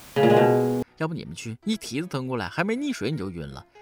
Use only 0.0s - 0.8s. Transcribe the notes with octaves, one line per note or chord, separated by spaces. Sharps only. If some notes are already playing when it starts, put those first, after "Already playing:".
C#3
A#2
G#3
B2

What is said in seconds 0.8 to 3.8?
要不你们去一蹄子蹬过来，还没溺水你就晕了。